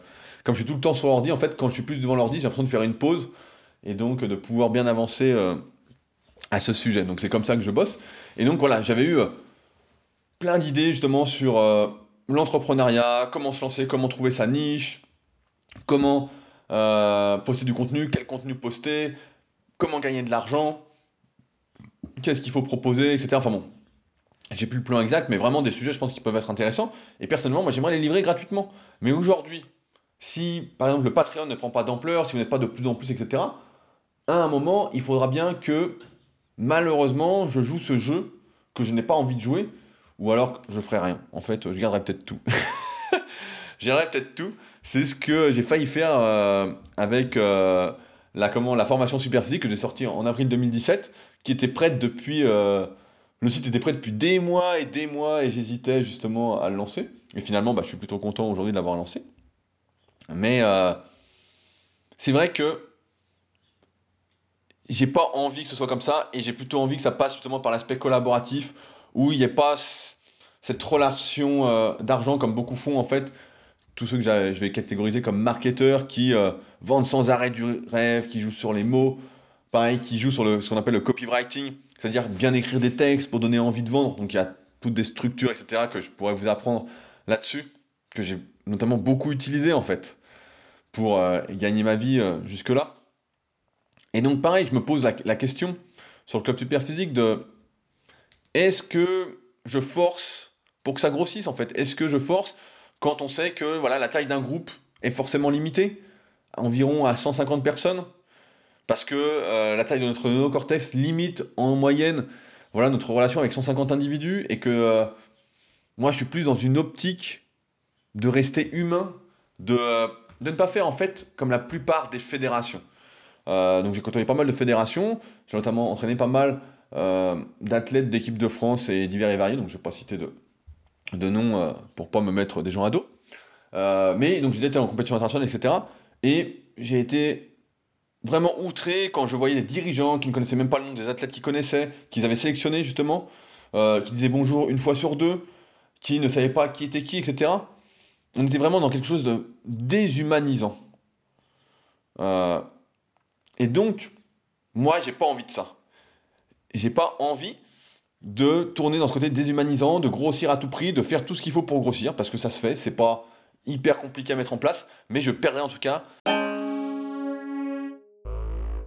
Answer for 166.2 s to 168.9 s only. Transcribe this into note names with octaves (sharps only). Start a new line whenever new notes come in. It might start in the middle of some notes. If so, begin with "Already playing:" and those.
G#3 C#4 G5 A5
A1